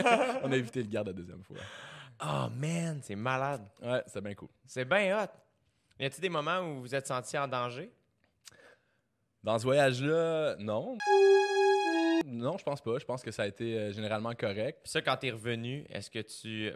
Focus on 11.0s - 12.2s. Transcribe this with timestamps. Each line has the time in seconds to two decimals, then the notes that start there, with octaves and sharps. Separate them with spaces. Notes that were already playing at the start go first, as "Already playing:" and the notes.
Already playing: G#5
11.08 G4
11.47 G4
11.85 E4 A#5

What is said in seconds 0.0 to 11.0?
on a évité le garde la deuxième fois. Oh man, c'est malade. Ouais, c'était bien cool. C'est bien hot. Y a-t-il des moments où vous vous êtes senti en danger? Dans ce voyage-là, non.